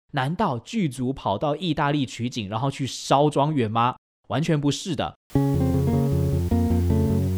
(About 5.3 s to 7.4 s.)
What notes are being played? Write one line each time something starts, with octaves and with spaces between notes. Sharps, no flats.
C#3 C#4
F2
C4
C#3
A#3
C#3
F2
F2
F2 A#3
F2
C#3 A3
F#2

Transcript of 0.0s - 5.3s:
难道剧组跑到意大利取景，然后去烧庄园吗？完全不是的。